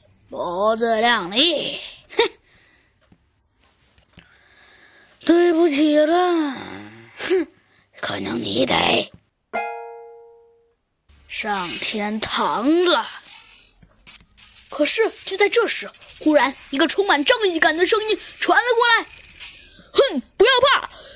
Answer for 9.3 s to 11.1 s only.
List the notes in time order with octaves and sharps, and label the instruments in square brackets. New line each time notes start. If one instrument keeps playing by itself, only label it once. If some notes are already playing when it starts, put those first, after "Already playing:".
[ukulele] A#4 F5 G#5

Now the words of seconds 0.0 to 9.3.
脖子亮丽，哼，对不起了，哼，可能你得